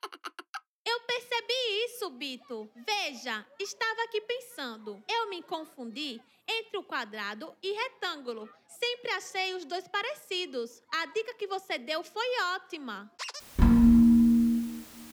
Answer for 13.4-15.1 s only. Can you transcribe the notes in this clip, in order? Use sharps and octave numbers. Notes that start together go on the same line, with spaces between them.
A#3 D#4